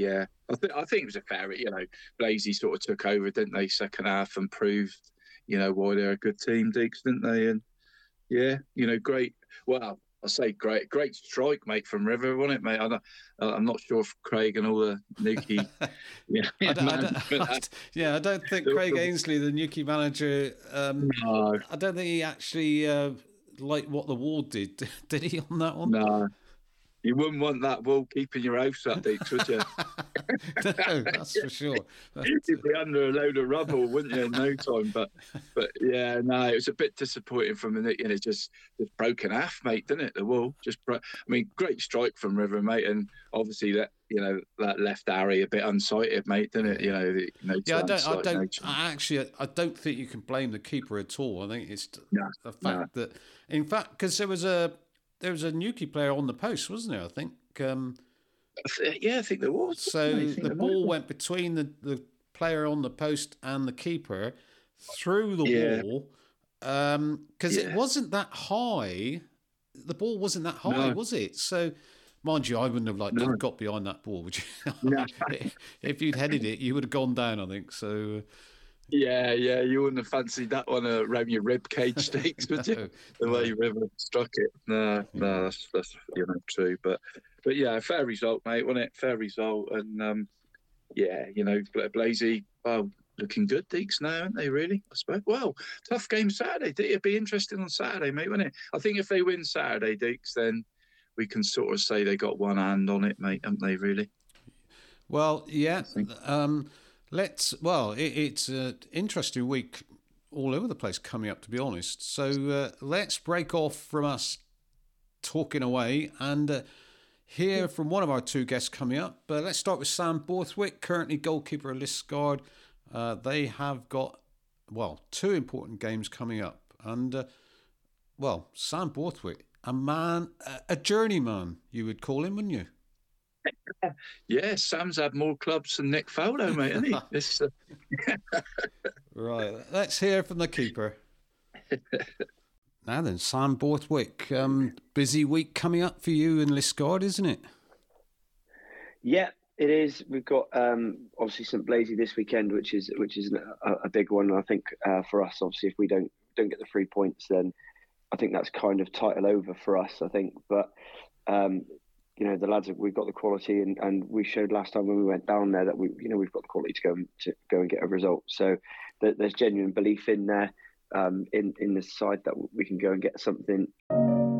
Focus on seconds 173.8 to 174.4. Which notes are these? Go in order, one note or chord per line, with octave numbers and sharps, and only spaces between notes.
C#3 F#3 A#3 D#5
D5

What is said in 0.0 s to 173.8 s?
Yeah, I, th- I think it was a fair. You know, Blazy sort of took over, didn't they? Second half and proved, you know, why they're a good team, Deacs, didn't they? And yeah, you know, great. Well, I say great, great strike, mate, from River, wasn't it, mate? I don't, I'm not sure if Craig and all the Newquay. yeah, I don't, I don't- I uh, d- yeah, I don't think Craig Ainsley, the Newquay manager, um, no, I don't think he actually uh, liked what the ward did. Did he on that one? no. You wouldn't want that wall keeping your house up, Deeks, would you? no, that's for sure. But, You'd be under a load of rubble, wouldn't you, in no time? But, but yeah, no, it was a bit disappointing from the you know just just broken half, mate, didn't it? The wall just, bro- I mean, great strike from River, mate, and obviously that you know that left Harry a bit unsighted, mate, didn't it? You know, the, no yeah, I don't. I don't. nature. I actually, I don't think you can blame the keeper at all. I think it's No, the fact that, in fact, because there was a there was a Newquay player on the post, wasn't there? I think. Um, yeah, I think there was. So think the ball went between the, the player on the post and the keeper through the Yeah. wall because it Yeah. wasn't that high. The ball wasn't that high, No. was it? So Mind you, I wouldn't have like no. got behind that ball, would you? No. if you'd headed it, you would have gone down. I think so. Yeah, yeah, you wouldn't have fancied that one around your rib cage steaks, would you? the way you struck it. No, no, that's that's you know true, but but yeah, fair result, mate, wasn't it? Fair result, and um, yeah, you know, Blazy, well, looking good, Deacs now, aren't they? Really, I suppose. Well, tough game Saturday. It'd be interesting on Saturday, mate, wouldn't it? I think if they win Saturday, Deacs, then we can sort of say they got one hand on it, mate, haven't they? Really? Well, yeah. Um, let's. Well, it, it's an interesting week all over the place coming up, to be honest. So uh, let's break off from us talking away and. Uh, hear from one of our two guests coming up. But let's start with Sam Borthwick, currently goalkeeper of Liskeard. Uh, they have got, well, two important games coming up. And, uh, well, Sam Borthwick, a man, a journeyman, you would call him, wouldn't you? Yeah, Sam's had more clubs than Nick Faldo, mate, hasn't he? This, uh... right, let's hear from the keeper. now then, Sam Borthwick, um, busy week coming up for you in Liskeard, isn't it? Yeah, it is. We've got um, obviously St Blazy this weekend, which is which is a, a big one. I think uh, for us, obviously, if we don't don't get the three points, then I think that's kind of title over for us. I think, but um, you know the lads we've got the quality and, and we showed last time when we went down there that we you know we've got the quality to go to go and get a result. So there's genuine belief in there um, in in the side that we can go and get something.